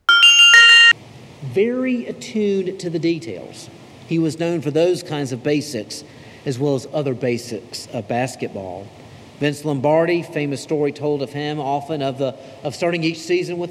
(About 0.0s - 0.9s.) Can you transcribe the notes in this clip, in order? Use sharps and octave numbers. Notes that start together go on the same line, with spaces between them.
F6
F7
F7
A#6
A#6